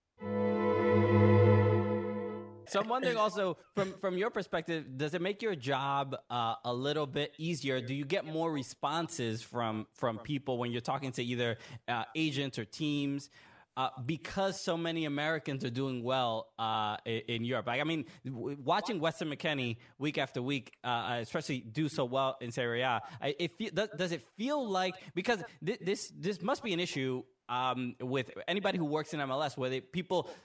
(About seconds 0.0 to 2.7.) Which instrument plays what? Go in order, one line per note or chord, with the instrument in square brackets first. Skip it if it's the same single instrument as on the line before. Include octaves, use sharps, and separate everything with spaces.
[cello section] G#2 F4 A4 B4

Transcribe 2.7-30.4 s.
So I'm wondering also from from your perspective, does it make your job uh, a little bit easier? Do you get more responses from from people when you're talking to either uh, agents or teams? Uh, because so many Americans are doing well uh, in, Europe. Like, I mean, watching Weston McKennie week after week, uh, especially do so well in Serie A, it does, it feel like because thi- this this must be an issue um, with anybody who works in MLS, where they, people,